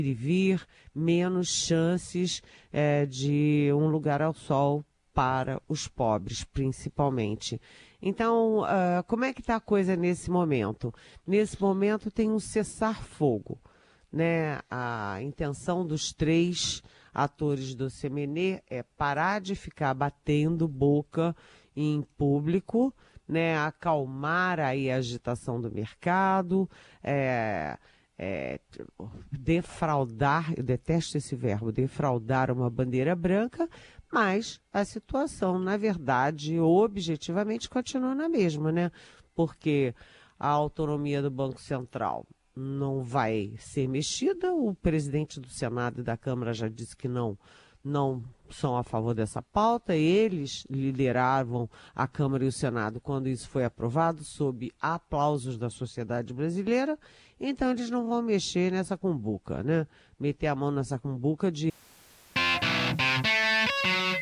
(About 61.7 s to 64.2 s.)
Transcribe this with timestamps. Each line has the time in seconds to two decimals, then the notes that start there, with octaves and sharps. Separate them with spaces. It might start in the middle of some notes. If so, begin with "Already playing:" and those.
62.37 C4 F4
62.63 B1 E3
63.00 C3
63.25 A3
63.67 B4 C#5
63.85 F#3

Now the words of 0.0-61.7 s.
e vir, menos chances é, de um lugar ao sol para os pobres, principalmente. Então, uh, como é que está a coisa nesse momento? Nesse momento tem um cessar-fogo né, a intenção dos três atores do CMN é parar de ficar batendo boca em público, né, acalmar aí a agitação do mercado, é, é, defraudar, eu detesto esse verbo, defraudar uma bandeira branca, mas a situação, na verdade, objetivamente continua na mesma, né? Porque a autonomia do Banco Central não vai ser mexida. O presidente do Senado e da Câmara já disse que não, não são a favor dessa pauta. Eles lideravam a Câmara e o Senado quando isso foi aprovado, sob aplausos da sociedade brasileira. Então eles não vão mexer nessa cumbuca, né? Meter a mão nessa cumbuca de